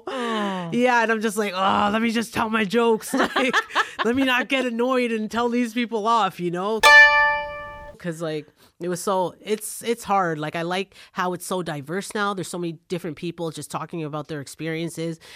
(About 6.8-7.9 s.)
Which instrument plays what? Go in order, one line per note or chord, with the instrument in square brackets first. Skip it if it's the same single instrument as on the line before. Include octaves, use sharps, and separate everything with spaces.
[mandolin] D5 A5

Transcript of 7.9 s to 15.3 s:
Because like it was so it's it's hard. Like I like how it's so diverse now. There's so many different people just talking about their experiences